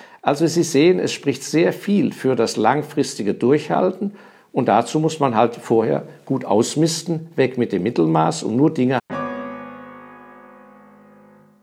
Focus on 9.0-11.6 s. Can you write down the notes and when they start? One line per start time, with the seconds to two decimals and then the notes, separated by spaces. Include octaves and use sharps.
9.10 G#1 B3 C#5 D6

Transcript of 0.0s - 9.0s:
Also Sie sehen, es spricht sehr viel für das langfristige Durchhalten und dazu muss man halt vorher gut ausmisten, weg mit dem Mittelmaß und nur Dinge